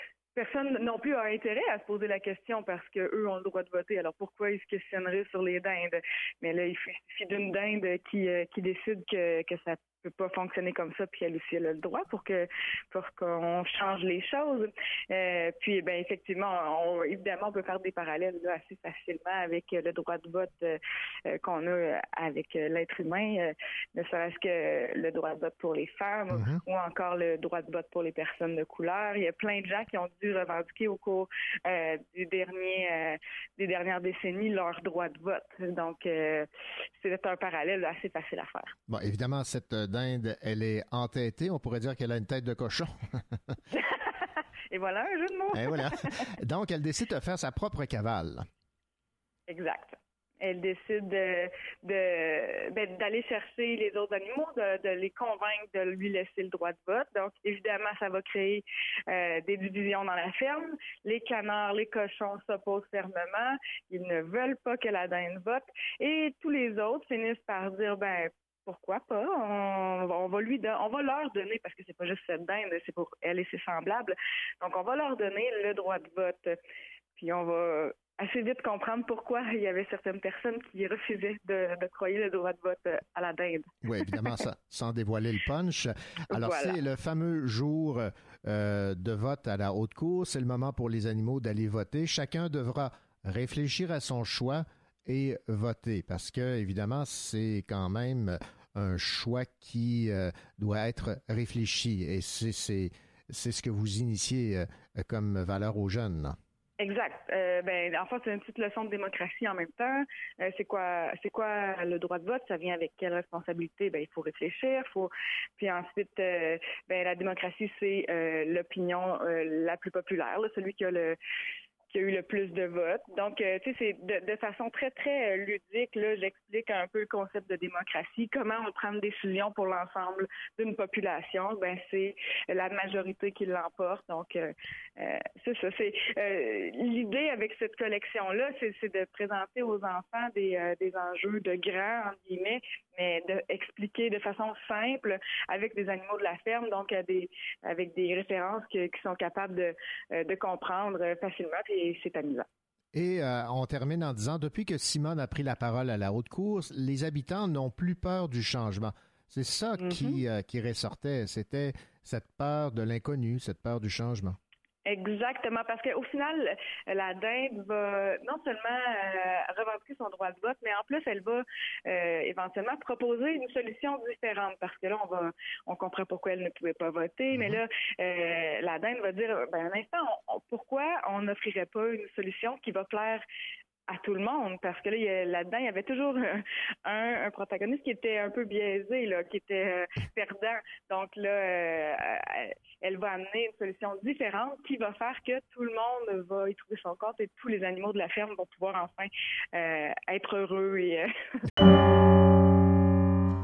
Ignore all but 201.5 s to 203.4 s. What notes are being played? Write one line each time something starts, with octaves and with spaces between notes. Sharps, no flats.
F#2 C#4 G4 D5 F#7